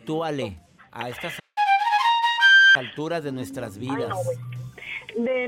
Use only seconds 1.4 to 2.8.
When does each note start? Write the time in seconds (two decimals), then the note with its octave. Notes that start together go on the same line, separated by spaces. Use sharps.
1.57 G#5
1.66 G5
1.79 G#5
1.85 A#5
1.91 G#5
1.99 C6
2.03 A#5
2.22 A#5
2.41 G6